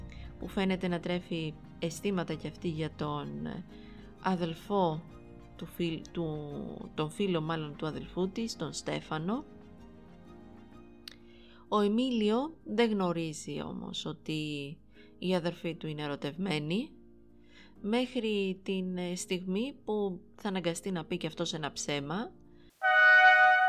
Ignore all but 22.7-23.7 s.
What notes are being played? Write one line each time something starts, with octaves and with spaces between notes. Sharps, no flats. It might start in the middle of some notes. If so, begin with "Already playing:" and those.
D#5 F#5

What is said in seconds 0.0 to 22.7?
που φαίνεται να τρέφει αισθήματα κι αυτή για τον αδελφό του, του τον φίλο μάλλον του αδελφού της, τον Στέφανο ο Εμίλιο δεν γνωρίζει όμως ότι η αδερφή του είναι ερωτευμένη μέχρι την στιγμή που θα αναγκαστεί να πει και αυτός ένα ψέμα